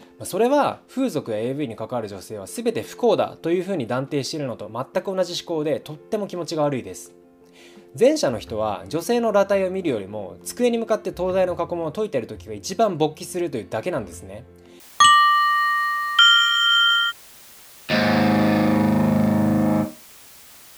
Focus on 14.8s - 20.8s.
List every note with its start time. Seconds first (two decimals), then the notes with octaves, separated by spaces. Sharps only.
15.00 D6 A#6 F#7
16.19 F6 G7
17.90 D#2 G#2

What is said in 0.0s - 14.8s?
それは風俗や AV に関わる女性は全て不幸だというふうに断定しているのと全く同じ思考でとっても気持ちが悪いです。前者の人は女性の裸体を見るよりも机に向かって東大の過去問を解いている時が一番勃起するというだけなんですね。